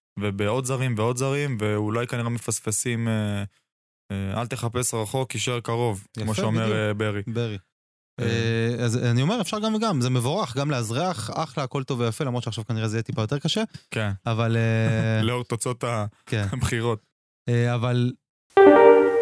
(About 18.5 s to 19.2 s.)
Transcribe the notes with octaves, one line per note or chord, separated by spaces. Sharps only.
G4
D4
A#4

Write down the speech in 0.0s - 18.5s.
ובעוד זרים ועוד זרים, ואולי כנראה מפספסים, אה, אה, אל תחפש רחוק, יישאר קרוב, יפה, כמו שאומר בדיוק. ברי. ברי. אה, אז אני אומר, אפשר גם וגם, זה מבורך, גם לאזרח, אחלה, הכל טוב ויפה, למרות שעכשיו כנראה זה יהיה טיפה יותר קשה, כן, אבל... אה, לאור תוצאות כן. הבחירות. אה, אבל